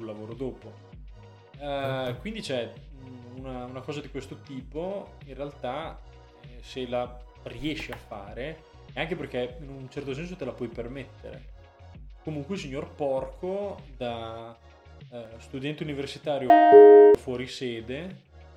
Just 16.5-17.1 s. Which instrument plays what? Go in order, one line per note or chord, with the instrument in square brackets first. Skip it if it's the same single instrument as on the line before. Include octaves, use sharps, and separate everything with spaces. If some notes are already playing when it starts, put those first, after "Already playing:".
Already playing: [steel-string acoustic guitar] D#4 [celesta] F5
[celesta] G#4